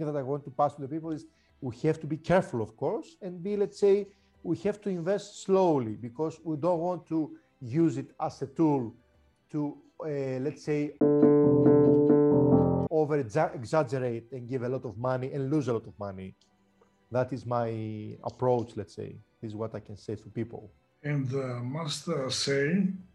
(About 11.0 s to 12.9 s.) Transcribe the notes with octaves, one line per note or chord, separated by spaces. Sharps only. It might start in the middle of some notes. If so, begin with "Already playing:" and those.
D3
D3
F1
D3
D3
D3
F1
F2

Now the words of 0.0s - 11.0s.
that I want to pass to the people is we have to be careful, of course, and be let's say we have to invest slowly because we don't want to use it as a tool to, uh, let's say,